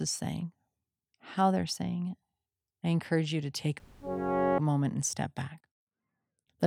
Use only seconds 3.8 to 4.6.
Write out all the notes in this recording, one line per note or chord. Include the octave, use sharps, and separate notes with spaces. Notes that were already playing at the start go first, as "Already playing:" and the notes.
F#2 C#3 F#3 C#4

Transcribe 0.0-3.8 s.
is saying, how they're saying it. I encourage you to take